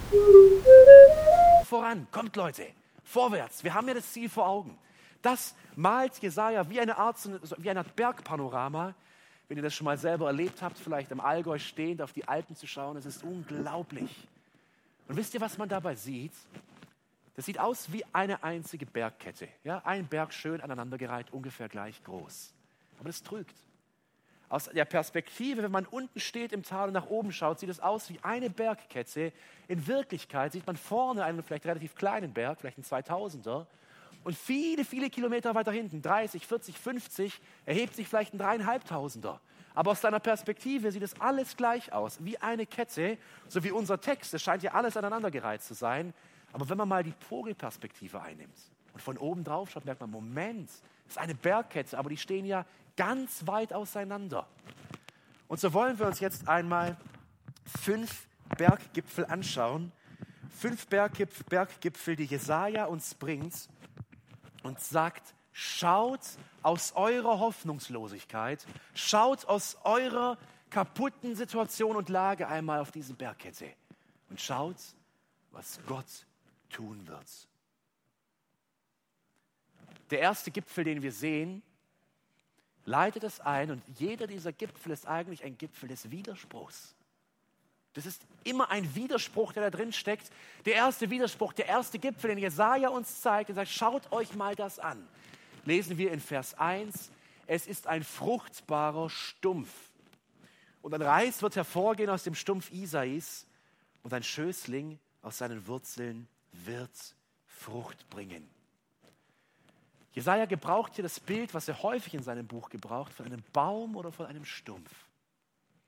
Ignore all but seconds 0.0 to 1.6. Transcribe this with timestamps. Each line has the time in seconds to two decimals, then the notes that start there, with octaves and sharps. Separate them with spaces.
0.13 G#4
0.30 G4
0.66 C5
0.84 C#5
1.08 D#5
1.31 F5